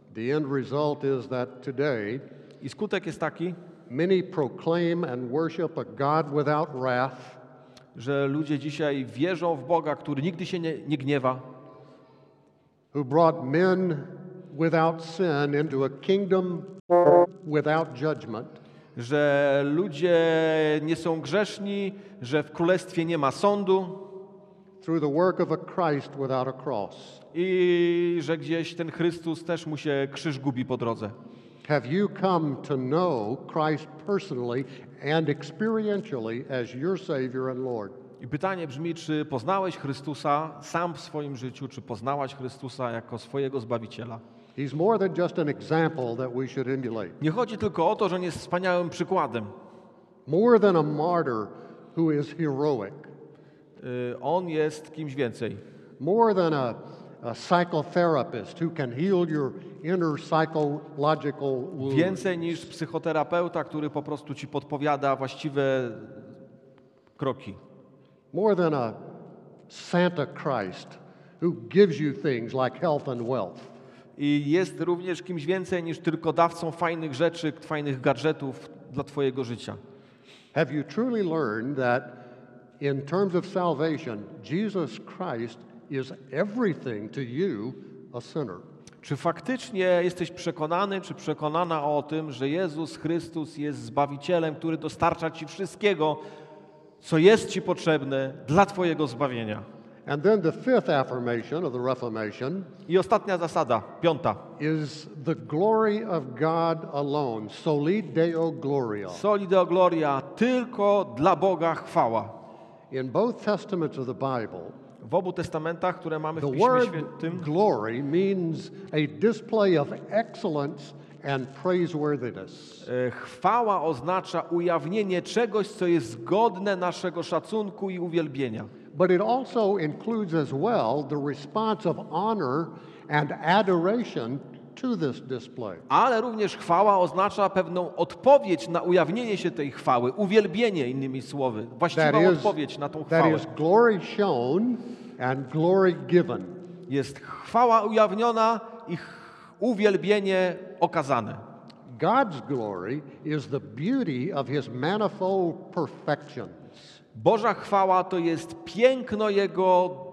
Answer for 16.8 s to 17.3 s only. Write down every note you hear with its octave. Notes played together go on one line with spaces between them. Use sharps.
F3
D3
F3